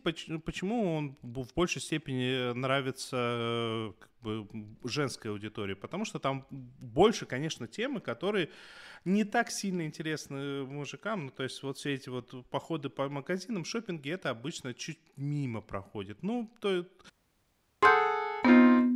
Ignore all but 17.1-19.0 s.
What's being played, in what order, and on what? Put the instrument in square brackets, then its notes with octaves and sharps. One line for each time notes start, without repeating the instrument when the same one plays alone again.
[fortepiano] G#4 A4 F#5 [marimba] C6 G6
[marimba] B3 [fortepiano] C4 D#4 F4